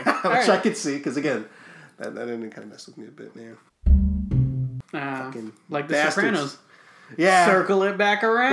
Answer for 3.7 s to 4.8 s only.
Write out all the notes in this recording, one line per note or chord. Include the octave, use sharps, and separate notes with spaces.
D2 G3
C3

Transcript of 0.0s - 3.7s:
which All I could see because again, that that ended kind of messed with me a bit, man.